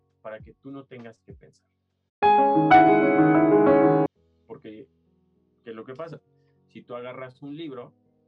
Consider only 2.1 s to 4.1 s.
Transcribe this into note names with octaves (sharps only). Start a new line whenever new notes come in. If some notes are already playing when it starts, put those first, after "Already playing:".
G#3 G#5
C#4
D#3
E4 F#5
G#3
C#4
D#3
E4
G#3
C#4
D#3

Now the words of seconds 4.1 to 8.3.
Porque, ¿qué es lo que pasa? Si tú agarras un libro,